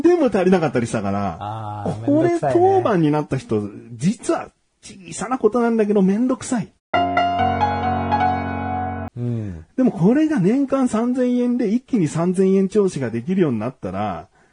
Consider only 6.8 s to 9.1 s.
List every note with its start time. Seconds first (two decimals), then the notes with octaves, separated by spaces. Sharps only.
6.94 F#2 F5
7.17 F5
7.39 F#1 F#5
7.61 G#5
7.83 F#1 F#5
8.12 G#5
8.20 F#5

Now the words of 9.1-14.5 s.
うん。でもこれが年間3000円で一気に3000円調子ができるようになったら、